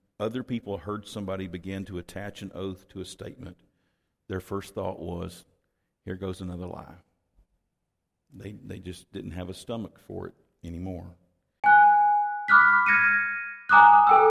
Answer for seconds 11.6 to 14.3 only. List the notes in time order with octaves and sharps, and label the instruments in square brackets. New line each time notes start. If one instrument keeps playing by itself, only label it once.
[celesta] G#5 F#6
B5 D6 F6 F#6 B6
F6 G#6 A#6 C#7 D#7
G#5 A#5 D6 D#6 F#6
A4 G5 E6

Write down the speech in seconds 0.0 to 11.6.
other people heard somebody begin to attach an oath to a statement, their first thought was, here goes another lie. They, they just didn't have a stomach for it anymore.